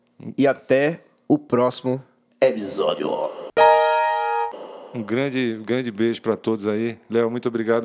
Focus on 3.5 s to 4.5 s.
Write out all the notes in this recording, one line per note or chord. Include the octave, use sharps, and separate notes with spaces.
A#4 D#5 G#5 A#5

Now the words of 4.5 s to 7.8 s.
Um grande, grande beijo para todos aí. Léo, muito obrigado.